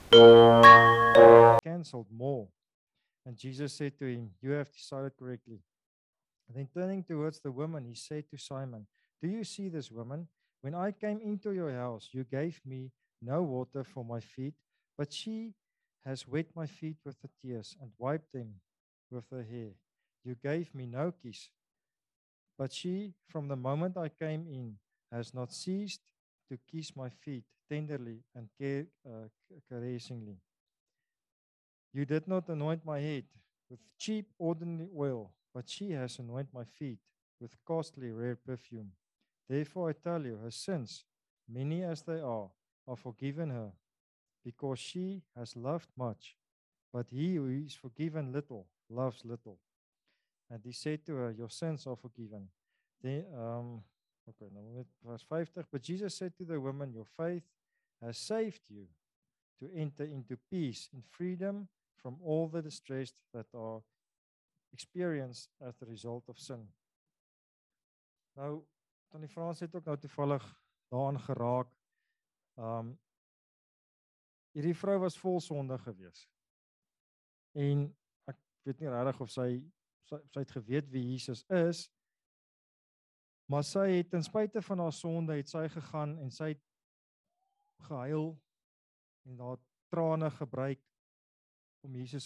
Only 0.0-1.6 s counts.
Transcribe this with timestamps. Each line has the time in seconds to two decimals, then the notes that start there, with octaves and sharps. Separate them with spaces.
0.13 A#2 A#4
0.63 C#6 G#6 A#6
1.15 A#2 C#5